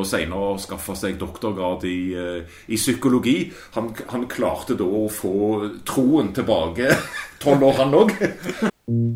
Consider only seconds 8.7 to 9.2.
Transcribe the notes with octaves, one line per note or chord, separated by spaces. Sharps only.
A#2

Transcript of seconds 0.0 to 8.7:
senere skaffa seg doktorgrad i, eh, i psykologi, han, han klarte da å få troen tilbake Tolv år, han òg.